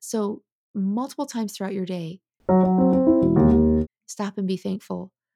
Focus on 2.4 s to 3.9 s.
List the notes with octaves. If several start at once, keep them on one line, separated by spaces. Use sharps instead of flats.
F#3
F#3
C4
C4
E4
E1
D#2
D#2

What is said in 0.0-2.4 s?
So, multiple times throughout your day,